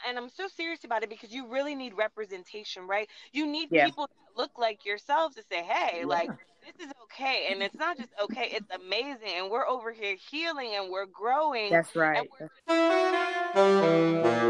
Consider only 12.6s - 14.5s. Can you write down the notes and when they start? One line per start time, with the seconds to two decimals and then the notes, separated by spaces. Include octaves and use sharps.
12.69 E4
12.90 F#4
13.12 F4
13.56 G3
13.81 E3
14.23 A#2